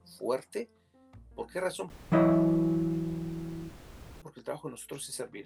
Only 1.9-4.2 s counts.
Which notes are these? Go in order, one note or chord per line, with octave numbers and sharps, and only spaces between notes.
E3 F#3 E4 D#5